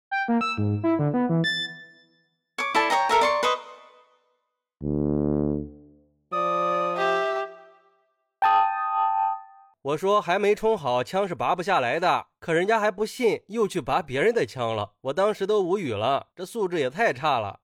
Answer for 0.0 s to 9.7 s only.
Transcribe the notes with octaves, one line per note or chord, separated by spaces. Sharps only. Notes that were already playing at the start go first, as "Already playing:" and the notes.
G5
A#3
E6
G#2
E4
D3
B3
E3
A6
C#5 D6
E4 A4 D5 A5
C#5 D#5 G5 A#5
A4 A#4 E5 A#5
D5 C6 C#6
B4 C5 D#5 C#6
D2
F3 D5 D#6
G4 E5
G5 A5 D#6